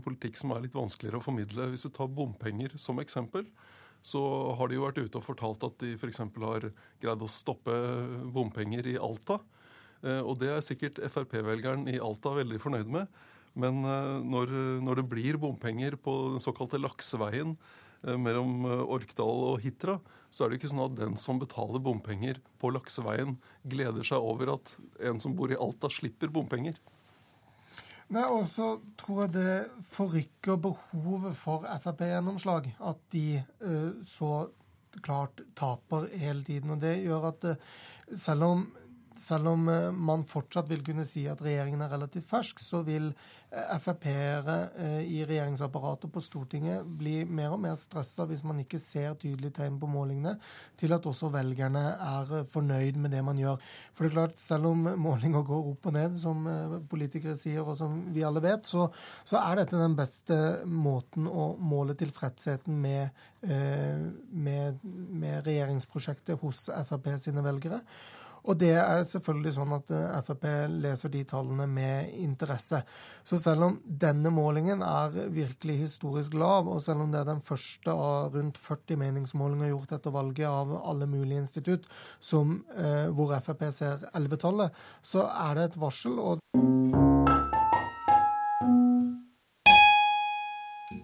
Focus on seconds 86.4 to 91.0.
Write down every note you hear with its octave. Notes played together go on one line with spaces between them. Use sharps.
C3
C#2
E6
A5
A#5
G#5
B3
G#5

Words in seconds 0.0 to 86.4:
politikk som er litt vanskeligere å formidle. Hvis du tar bompenger som eksempel, så har de jo vært ute og fortalt at de f.eks. har greid å stoppe bompenger i Alta. Eh, og det er sikkert Frp-velgeren i Alta veldig fornøyd med. Men eh, når, når, det blir bompenger på den såkalte lakseveien eh, mellom Orkdal og Hitra, så er det ikke sånn at den som betaler bompenger på lakseveien, gleder seg over at en som bor i Alta, slipper bompenger. Nei, og så tror jeg det forrykker behovet for Frp-gjennomslag. At de uh, så klart taper hele tiden. Og det gjør at uh, selv om selv om uh, man fortsatt vil kunne si at regjeringen er relativt fersk, så vil Frp-ere eh, i regjeringsapparatet på Stortinget bli mer og mer stressa hvis man ikke ser tydelige tegn på målingene til at også velgerne er eh, fornøyd med det man gjør. For det er klart, selv om målinger går opp og ned, som eh, politikere sier og som vi alle vet, så, så er dette den beste måten å måle tilfredsheten med, med, med regjeringsprosjektet hos Frp sine velgere. Og det er selvfølgelig sånn at eh, Frp leser de tallene med interesse. Så selv om denne målingen er virkelig historisk lav, og selv om det er den første av rundt 40 meningsmålinger gjort etter valget av alle mulige institutt som, eh, hvor Frp ser 11-tallet, så er det et varsel, og